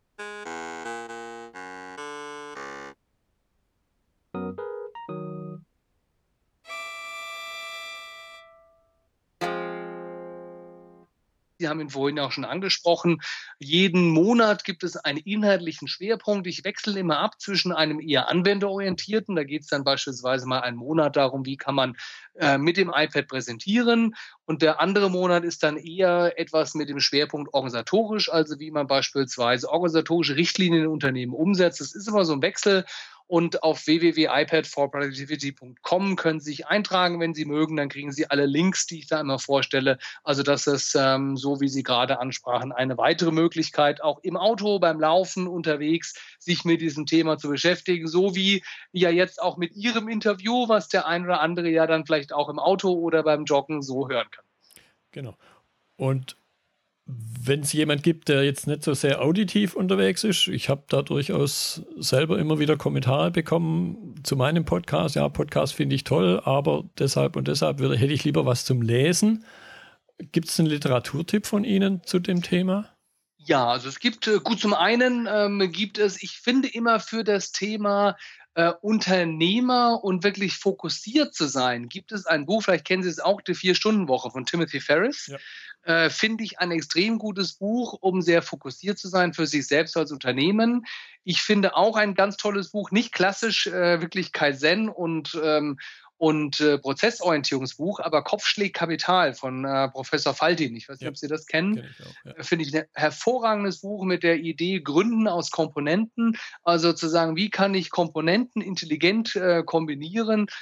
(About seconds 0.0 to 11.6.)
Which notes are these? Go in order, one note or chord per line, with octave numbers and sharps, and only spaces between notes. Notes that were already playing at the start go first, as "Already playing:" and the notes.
G#3
E2
A#2
A#2
F#2
D3
C#2
F#2 F#3 B3 A#4 D#6
G#4 A#4 B4
A#5
D#3 F#3 D#6
E5 D6
F3 G#3 B3 C4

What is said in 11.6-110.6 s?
Sie haben ihn vorhin auch schon angesprochen. Jeden Monat gibt es einen inhaltlichen Schwerpunkt. Ich wechsle immer ab zwischen einem eher anwenderorientierten. Da geht es dann beispielsweise mal einen Monat darum, wie kann man äh, mit dem iPad präsentieren. Und der andere Monat ist dann eher etwas mit dem Schwerpunkt organisatorisch, also wie man beispielsweise organisatorische Richtlinien in Unternehmen umsetzt. Das ist immer so ein Wechsel. Und auf www.ipadforproductivity.com können Sie sich eintragen, wenn Sie mögen. Dann kriegen Sie alle Links, die ich da immer vorstelle. Also das ist, ähm, so wie Sie gerade ansprachen, eine weitere Möglichkeit, auch im Auto, beim Laufen, unterwegs, sich mit diesem Thema zu beschäftigen. So wie ja jetzt auch mit Ihrem Interview, was der ein oder andere ja dann vielleicht auch im Auto oder beim Joggen so hören kann. Genau. Und wenn es jemand gibt, der jetzt nicht so sehr auditiv unterwegs ist, ich habe da durchaus selber immer wieder Kommentare bekommen zu meinem Podcast. Ja, Podcast finde ich toll, aber deshalb und deshalb würde, hätte ich lieber was zum Lesen. Gibt es einen Literaturtipp von Ihnen zu dem Thema? Ja, also es gibt, äh, gut zum einen ähm, gibt es, ich finde immer für das Thema äh, Unternehmer und wirklich fokussiert zu sein, gibt es ein Buch, vielleicht kennen Sie es auch, die Vier-Stunden-Woche von Timothy Ferris. Ja. Äh, finde ich ein extrem gutes Buch, um sehr fokussiert zu sein für sich selbst als Unternehmen. Ich finde auch ein ganz tolles Buch, nicht klassisch äh, wirklich Kaizen und ähm, und äh, Prozessorientierungsbuch, aber Kopfschläg Kapital von äh, Professor Faltin. Ich weiß nicht, ja. ob Sie das kennen. Kenn ja. Äh, finde ich ein hervorragendes Buch mit der Idee Gründen aus Komponenten. Also zu sagen, wie kann ich Komponenten intelligent äh, kombinieren?